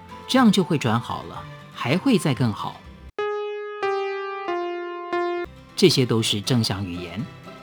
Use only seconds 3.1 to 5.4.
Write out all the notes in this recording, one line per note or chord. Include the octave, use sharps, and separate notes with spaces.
G#4
G4
F4
F4